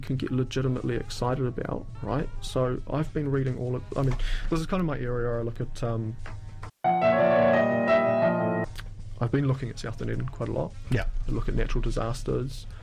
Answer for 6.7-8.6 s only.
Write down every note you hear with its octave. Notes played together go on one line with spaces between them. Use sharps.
F3 F#5
A#2 E5
C#5
F3 D5
C#5
A#2
C#5
G3 D#5
A#2
G3 E5
A#2
F3 D#5
A2